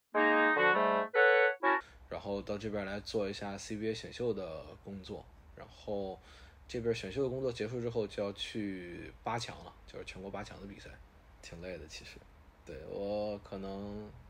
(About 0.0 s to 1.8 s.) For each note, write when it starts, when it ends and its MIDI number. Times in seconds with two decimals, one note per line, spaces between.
0.15 0.50 56
0.15 0.50 58
0.15 0.50 63
0.56 0.69 50
0.56 0.69 53
0.56 0.69 66
0.74 1.00 44
0.74 1.00 55
0.74 1.00 57
1.15 1.48 69
1.15 1.48 71
1.15 1.48 73
1.15 1.48 78
1.63 1.74 61
1.63 1.74 64
1.63 1.74 66
1.63 1.74 70
1.63 1.74 81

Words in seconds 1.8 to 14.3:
然后到这边来做一下 CBA 选秀的工作，然后这边选秀的工作结束之后就要去八强了，就是全国八强的比赛，挺累的其实，对我可能